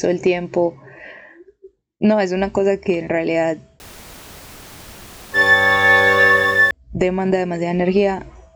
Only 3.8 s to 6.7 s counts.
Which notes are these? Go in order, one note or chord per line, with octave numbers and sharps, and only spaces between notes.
G2 C#5 A6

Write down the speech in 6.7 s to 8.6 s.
demanda demasiada energía,